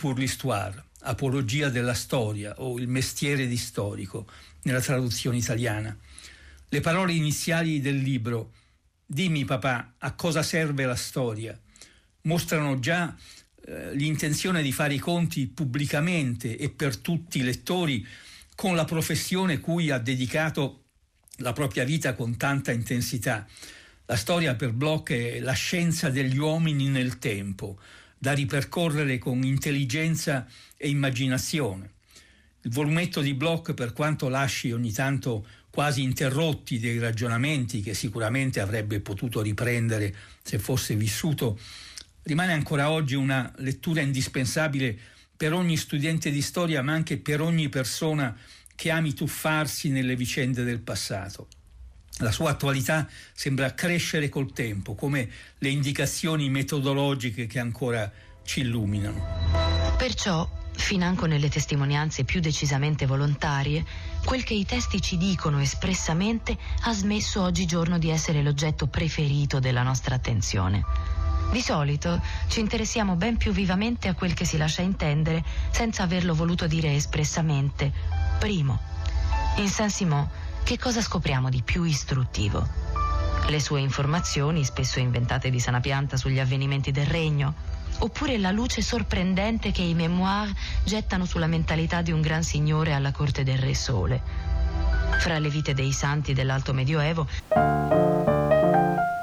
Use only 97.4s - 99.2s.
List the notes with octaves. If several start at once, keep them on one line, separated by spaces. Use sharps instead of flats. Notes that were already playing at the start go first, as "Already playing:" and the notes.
D#5
D2 F5
D3 F3 D#5
D2 D5
D#5
D3 F3
G5
F5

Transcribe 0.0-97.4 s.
pour l'histoire, apologia della storia o il mestiere di storico, nella traduzione italiana. Le parole iniziali del libro, dimmi papà, a cosa serve la storia, mostrano già eh, l'intenzione di fare i conti pubblicamente e per tutti i lettori con la professione cui ha dedicato la propria vita con tanta intensità. La storia per Bloch è la scienza degli uomini nel tempo, da ripercorrere con intelligenza e immaginazione. Il volumetto di Bloch, per quanto lasci ogni tanto quasi interrotti dei ragionamenti che sicuramente avrebbe potuto riprendere se fosse vissuto, rimane ancora oggi una lettura indispensabile per ogni studente di storia, ma anche per ogni persona che ami tuffarsi nelle vicende del passato. La sua attualità sembra crescere col tempo, come le indicazioni metodologiche che ancora ci illuminano. Perciò, financo nelle testimonianze più decisamente volontarie, quel che i testi ci dicono espressamente ha smesso oggigiorno di essere l'oggetto preferito della nostra attenzione. Di solito ci interessiamo ben più vivamente a quel che si lascia intendere senza averlo voluto dire espressamente. Primo, in Saint-Simon che cosa scopriamo di più istruttivo? Le sue informazioni, spesso inventate di sana pianta sugli avvenimenti del regno? Oppure la luce sorprendente che i memoir gettano sulla mentalità di un gran signore alla corte del Re Sole? Fra le vite dei santi dell'Alto Medioevo,